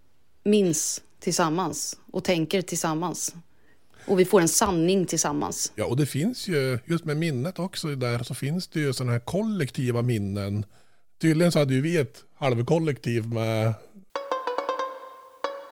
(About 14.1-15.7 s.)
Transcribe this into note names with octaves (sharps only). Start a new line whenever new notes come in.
C#5
C5
B4
C#5
C5
C5
C#5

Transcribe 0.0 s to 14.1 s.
minns tillsammans och tänker tillsammans. Och vi får en sanning tillsammans. Ja, och det finns ju, just med minnet också där, så finns det ju sådana här kollektiva minnen. Tydligen så hade ju vi ett halvkollektiv med